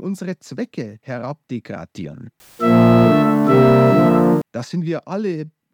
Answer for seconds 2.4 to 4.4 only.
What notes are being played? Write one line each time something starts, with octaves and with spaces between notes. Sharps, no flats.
A#2 F3 A#3 E5
D3 A3
C3 G3 A#3 E5
D3 F3 A#3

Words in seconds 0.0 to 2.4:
unsere Zwecke herabdegradieren?